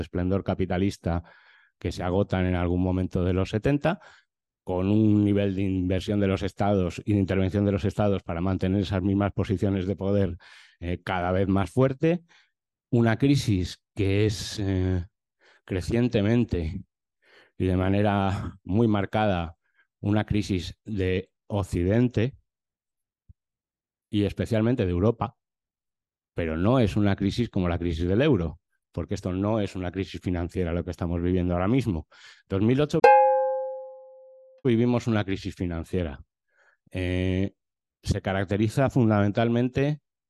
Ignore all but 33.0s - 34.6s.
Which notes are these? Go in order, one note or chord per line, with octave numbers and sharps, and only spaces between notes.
C5 G#5